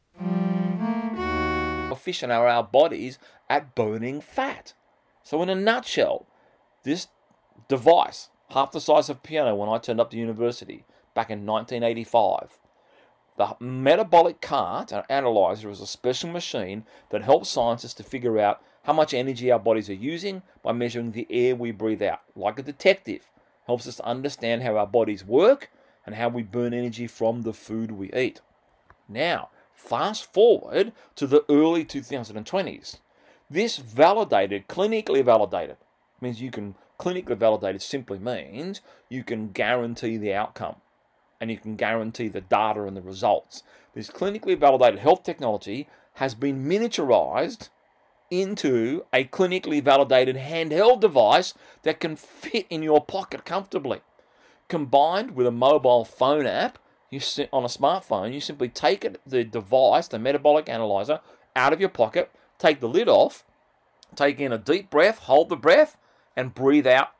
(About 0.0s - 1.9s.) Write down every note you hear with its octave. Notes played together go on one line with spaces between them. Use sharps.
F3 G3
A3 A#3
D#2 F#4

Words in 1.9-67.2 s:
efficient are our bodies at burning fat. So in a nutshell, this device, half the size of a piano when I turned up to university back in 1985, the metabolic cart an analyzer is a special machine that helps scientists to figure out how much energy our bodies are using by measuring the air we breathe out. Like a detective, helps us to understand how our bodies work and how we burn energy from the food we eat. Now, Fast forward to the early 2020s. This validated, clinically validated, means you can clinically validated simply means you can guarantee the outcome and you can guarantee the data and the results. This clinically validated health technology has been miniaturized into a clinically validated handheld device that can fit in your pocket comfortably. Combined with a mobile phone app you on a smartphone, you simply take it, the device, the metabolic analyzer, out of your pocket, take the lid off, take in a deep breath, hold the breath, and breathe out